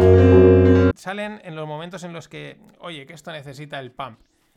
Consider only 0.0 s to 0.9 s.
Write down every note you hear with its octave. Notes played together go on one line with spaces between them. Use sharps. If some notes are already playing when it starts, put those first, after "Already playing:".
Already playing: F#2 A#3
A#3
C4
F#2
C4
C#4